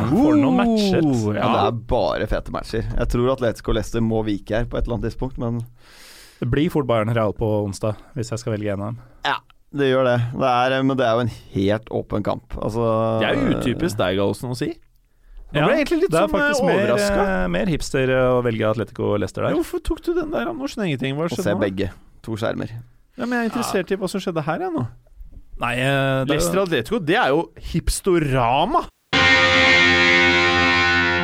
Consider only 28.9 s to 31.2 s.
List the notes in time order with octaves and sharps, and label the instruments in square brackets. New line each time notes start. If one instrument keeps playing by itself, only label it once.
[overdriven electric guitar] F3 C4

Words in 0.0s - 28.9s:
for noen matcher. Ja, Ja. det er bare fete matcher. Jeg tror Atletico og Leicester må vike her på et eller annet tidspunkt, men Det blir fort Bayern Real på onsdag, hvis jeg skal velge en av dem. ja, det gjør det. det er, men det er jo en helt åpen kamp. Altså Det er jo utypisk deg, Gallosen, å si. Nå Ja, ble jeg egentlig litt det er sånn faktisk eh, mer, eh, mer hipster eh, å velge Atletico og Leicester Ja, der. hvorfor tok du den der? Nå skjønner jeg ingenting. Hva Å se begge. To skjermer. Ja, men jeg er interessert i hva som skjedde her, jeg nå. Nei, eh, det, Leicester Atletico, det er jo hipstorama!